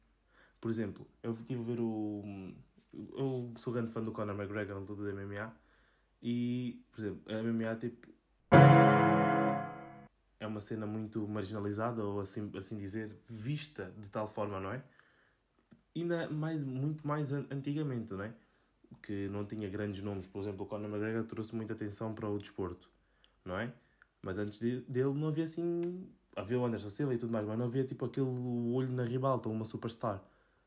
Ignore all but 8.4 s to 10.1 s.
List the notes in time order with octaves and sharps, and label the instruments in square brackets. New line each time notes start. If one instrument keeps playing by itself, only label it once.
[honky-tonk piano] G#2 C#3 E3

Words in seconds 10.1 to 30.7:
é uma cena muito marginalizada, ou assim, assim dizer, vista de tal forma, não é? Ainda mais, muito mais antigamente, não é? Que não tinha grandes nomes. Por exemplo, o Conor McGregor trouxe muita atenção para o desporto, não é? Mas antes de, dele não havia assim. Havia o Anderson Silva e tudo mais, mas não havia tipo aquele olho na ribalta, uma superstar.